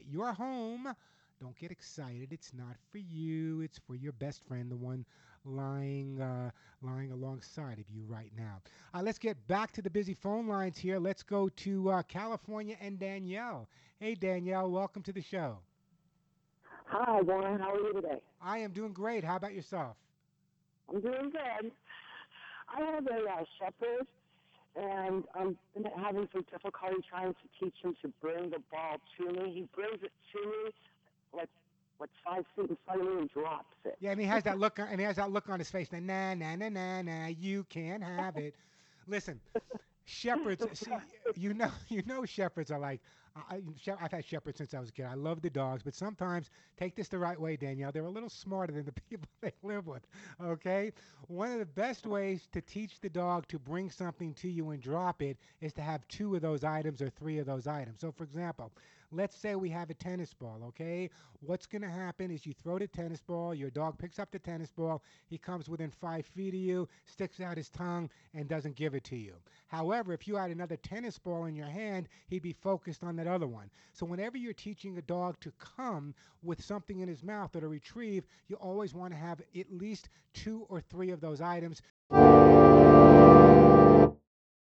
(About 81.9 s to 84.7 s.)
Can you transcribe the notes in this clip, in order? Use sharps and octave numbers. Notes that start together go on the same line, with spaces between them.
D2 G2 A#2 D3 G4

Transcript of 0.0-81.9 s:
at your home. Don't get excited. It's not for you. It's for your best friend, the one lying uh, lying alongside of you right now. Uh, let's get back to the busy phone lines here. Let's go to uh, California and Danielle. Hey, Danielle, welcome to the show. Hi, Warren. How are you today? I am doing great. How about yourself? I'm doing good. I have a uh, shepherd, and I'm having some difficulty trying to teach him to bring the ball to me. He brings it to me like like five feet in front of me and drops it. Yeah, and he has that look, and he has that look on his face. Na na na na na nah. You can't have it. Listen, shepherds. See, you know, you know, shepherds are like. I, I've had shepherds since I was a kid. I love the dogs, but sometimes take this the right way, Danielle. They're a little smarter than the people they live with. Okay, one of the best ways to teach the dog to bring something to you and drop it is to have two of those items or three of those items. So, for example, let's say we have a tennis ball. Okay, what's going to happen is you throw the tennis ball. Your dog picks up the tennis ball. He comes within five feet of you, sticks out his tongue, and doesn't give it to you. However, if you had another tennis ball in your hand, he'd be focused on that other one. So whenever you're teaching a dog to come with something in his mouth or to retrieve, you always want to have at least two or three of those items